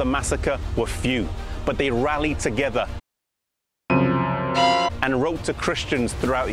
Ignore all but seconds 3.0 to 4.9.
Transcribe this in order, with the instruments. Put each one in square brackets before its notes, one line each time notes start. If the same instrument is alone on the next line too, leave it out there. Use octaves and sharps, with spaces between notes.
[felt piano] C#2 C3 [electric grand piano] F#2 F3 D#7
[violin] F5 B5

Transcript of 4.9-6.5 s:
and wrote to Christians throughout